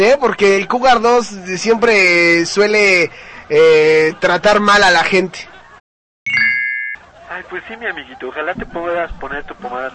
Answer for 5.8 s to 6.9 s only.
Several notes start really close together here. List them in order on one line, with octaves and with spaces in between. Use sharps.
C#7 F7 C7 G#6 A6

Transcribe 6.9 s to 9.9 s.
Ay, pues sí, mi amiguito, ojalá te puedas poner tu pomada